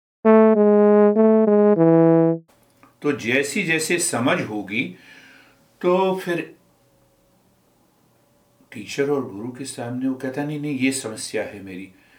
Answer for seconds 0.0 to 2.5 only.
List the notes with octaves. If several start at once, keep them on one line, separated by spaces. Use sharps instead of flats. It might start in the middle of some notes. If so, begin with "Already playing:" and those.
A3
G#3
A3
G#3
E3